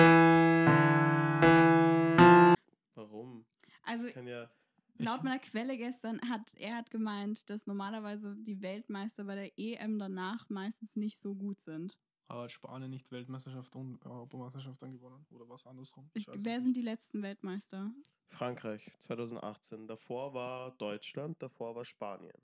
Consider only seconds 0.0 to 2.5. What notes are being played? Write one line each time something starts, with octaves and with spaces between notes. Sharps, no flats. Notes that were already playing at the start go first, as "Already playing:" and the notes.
Already playing: E3
D3
E3
F3